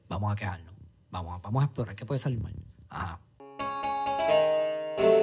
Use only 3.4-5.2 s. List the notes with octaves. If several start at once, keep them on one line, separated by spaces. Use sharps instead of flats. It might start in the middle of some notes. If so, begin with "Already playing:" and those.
Already playing: C#3
C#4
C#4
C#4
E4
D#3 D#4
C3 F#3 A3